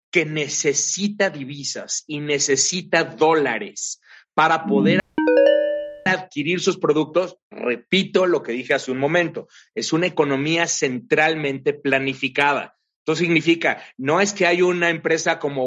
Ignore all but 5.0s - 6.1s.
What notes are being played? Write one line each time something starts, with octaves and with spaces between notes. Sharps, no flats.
D#4
B4
C#5
D5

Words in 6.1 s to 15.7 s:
adquirir sus productos, repito lo que dije hace un momento, es una economía centralmente planificada. Esto significa, no es que hay una empresa como